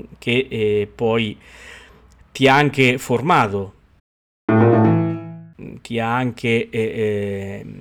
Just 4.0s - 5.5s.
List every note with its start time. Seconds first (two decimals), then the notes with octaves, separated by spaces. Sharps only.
4.49 A2
4.61 A#2
4.73 A2
4.84 E3